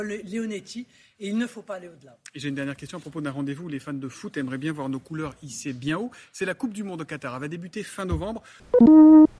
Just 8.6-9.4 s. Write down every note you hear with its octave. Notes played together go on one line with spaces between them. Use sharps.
B4
A#3
D#4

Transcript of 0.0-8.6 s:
Leonetti, et il ne faut pas aller au-delà. Et j'ai une dernière question à propos d'un rendez-vous les fans de foot aimeraient bien voir nos couleurs hissées bien haut. C'est la Coupe du Monde au Qatar. Elle va débuter fin novembre.